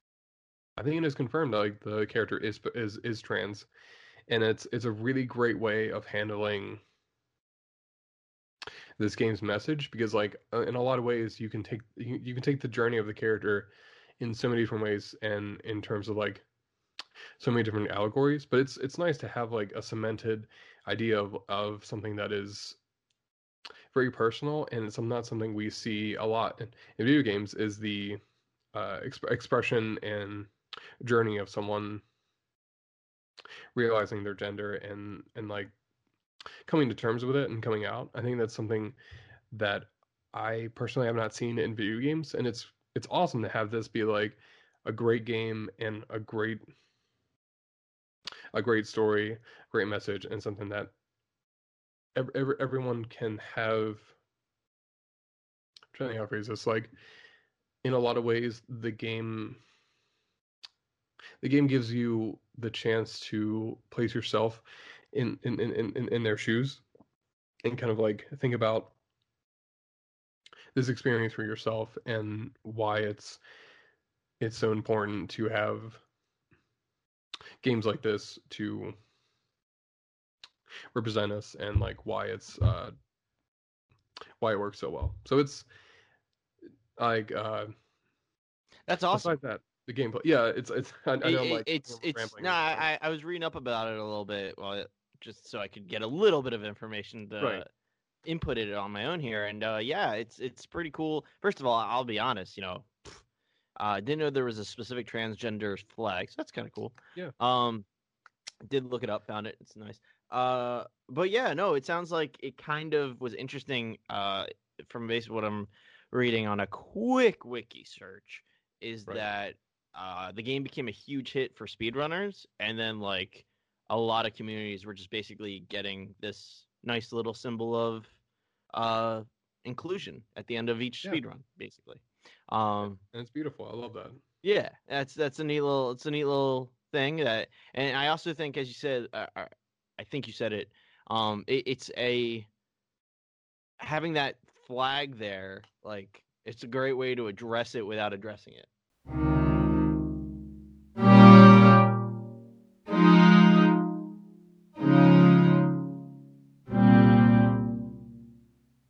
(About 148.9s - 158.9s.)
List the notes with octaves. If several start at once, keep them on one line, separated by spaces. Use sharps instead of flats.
C#2 C3 D#3
A#2 G3 C#4 G4 A#4
F3 G#3 D#4
C#3 F3 G#3 D#4
C2 A#2 G3 C4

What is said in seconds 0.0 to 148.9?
I think it is confirmed that like the character is is is trans, and it's it's a really great way of handling this game's message because like uh, in a lot of ways you can take you, you can take the journey of the character in so many different ways and in terms of like so many different allegories but it's it's nice to have like a cemented idea of of something that is very personal and it's not something we see a lot in, in video games is the uh, exp- expression and journey of someone realizing their gender and and like coming to terms with it and coming out. I think that's something that I personally have not seen in video games, and it's it's awesome to have this be like a great game and a great a great story, great message, and something that every, every, everyone can have. I'm trying to phrase this like in a lot of ways the game the game gives you the chance to place yourself in in in in, in their shoes and kind of like think about this experience for yourself and why it's it's so important to have games like this to represent us and like why it's uh why it works so well. So it's like uh that's awesome. that the gameplay yeah it's it's i, I know It- like it's it's no I, I was reading up about it a little bit well just so i could get a little bit of information to Right. input it on my own here and uh yeah it's it's pretty cool first of all i'll be honest you know pff, uh didn't know there was a specific transgender flag so that's kind of cool Yeah. um did look it up found it it's nice uh but yeah no it sounds like it kind of was interesting uh from basically what i'm reading on a quick wiki search is Right. that uh, the game became a huge hit for speedrunners, and then like a lot of communities were just basically getting this nice little symbol of uh, inclusion at the end of each Yeah. speedrun, basically. Um, and it's beautiful i love that yeah, that's that's a neat little it's a neat little thing that, and I also think, as you said, uh, uh, I think you said it. Um, it, it's a having that flag there, like it's a great way to address it without addressing it,